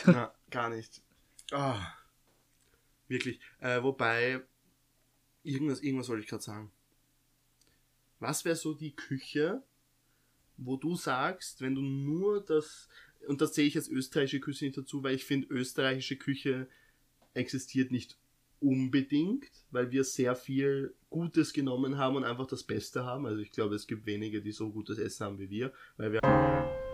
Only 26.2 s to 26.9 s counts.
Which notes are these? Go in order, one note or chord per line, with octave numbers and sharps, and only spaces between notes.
D#2 C#3 C5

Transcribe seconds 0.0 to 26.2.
Na, gar nicht. Ah, wirklich. Äh, wobei, irgendwas, irgendwas wollte ich gerade sagen. Was wäre so die Küche, wo du sagst, wenn du nur das, und das sehe ich als österreichische Küche nicht dazu, weil ich finde, österreichische Küche existiert nicht unbedingt, weil wir sehr viel Gutes genommen haben und einfach das Beste haben. Also ich glaube, es gibt wenige, die so gutes Essen haben wie wir, weil wir